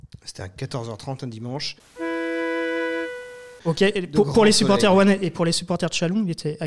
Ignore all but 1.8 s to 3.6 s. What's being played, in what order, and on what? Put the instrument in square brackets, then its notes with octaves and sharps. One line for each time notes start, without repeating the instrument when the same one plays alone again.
[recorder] E4 [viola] B4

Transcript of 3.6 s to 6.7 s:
Ok, pour, pour les supporters rouennais et pour les supporters de Chalon, il était à